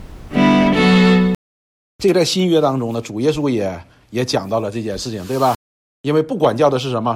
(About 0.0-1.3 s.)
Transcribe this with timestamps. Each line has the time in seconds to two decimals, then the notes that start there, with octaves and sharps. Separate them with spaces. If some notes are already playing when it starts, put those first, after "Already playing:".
0.32 D3 G3 B3 E4
0.74 F#3 B3 F#4 A4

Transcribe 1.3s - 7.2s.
这个在新约当中呢，主耶稣也也讲到了这件事情，对吧？因为不管教的是什么？